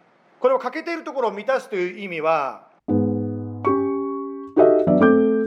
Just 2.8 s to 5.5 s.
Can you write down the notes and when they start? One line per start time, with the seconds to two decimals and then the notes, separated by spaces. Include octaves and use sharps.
2.88 G#2 B3
3.65 C#4 G4 C#6
4.56 D#4 F#4 G4 A4 D#5 E5
4.87 F#3 B3 D4 D5 E5
5.00 A3 C4 D6 G6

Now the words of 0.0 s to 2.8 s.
これを欠けているところを満たすという意味は